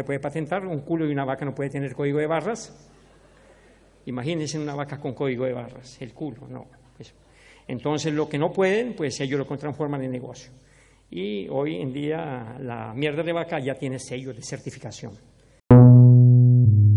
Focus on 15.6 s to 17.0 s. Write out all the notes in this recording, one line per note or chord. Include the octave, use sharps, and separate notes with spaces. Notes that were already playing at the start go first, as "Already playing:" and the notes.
B2
G#2